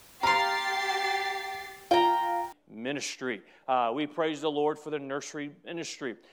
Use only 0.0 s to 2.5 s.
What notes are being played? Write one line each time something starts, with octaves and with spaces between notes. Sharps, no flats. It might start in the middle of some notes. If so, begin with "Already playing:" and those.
G4 F5 A#5 C6 A6 C7
F4 G5 A#5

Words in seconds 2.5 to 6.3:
ministry. Uh, we praise the Lord for the nursery ministry,